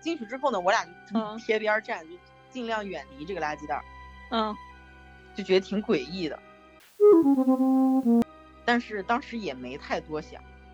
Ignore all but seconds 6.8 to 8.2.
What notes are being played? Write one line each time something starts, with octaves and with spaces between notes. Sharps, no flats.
G#4
E4
C#4
C4
C4
C4
A#3